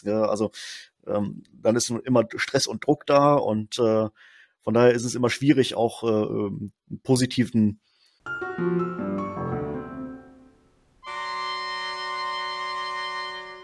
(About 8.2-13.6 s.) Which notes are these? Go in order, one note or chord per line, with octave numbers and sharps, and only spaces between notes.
F6
F#4
F3
E6
G2
C#6
F1
D2
C4
F#3 D5 C6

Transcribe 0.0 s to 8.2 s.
Ja? Also ähm, dann ist immer Stress und Druck da und äh, von daher ist es immer schwierig, auch äh, einen positiven